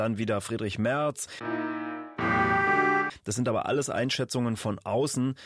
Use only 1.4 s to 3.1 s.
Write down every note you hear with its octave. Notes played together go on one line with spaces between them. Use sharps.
A#2 D#4 E4
B1 E2 A2 G4
D3 G#3 F#4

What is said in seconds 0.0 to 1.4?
dann wieder Friedrich Merz.